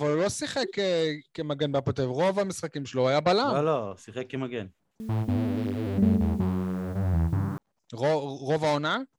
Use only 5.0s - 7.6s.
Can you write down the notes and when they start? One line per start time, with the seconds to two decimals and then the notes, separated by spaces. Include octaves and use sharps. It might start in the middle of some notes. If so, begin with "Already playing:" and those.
Already playing: A3
5.09 A2
5.28 G2 B3
5.37 A2
5.47 G2
5.57 A2
5.67 G2
5.76 A2
5.86 G2
5.98 G3
6.02 F#2 A3
6.20 E2
6.39 F#2 F#3
6.95 G2
7.04 F#2
7.13 E2 E3
7.33 G2 C#3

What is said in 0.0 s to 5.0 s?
אבל הוא לא שיחק אה, כמגן בהפועל רוב המשחקים שלו היה בלם. לא, לא, שיחק כמגן.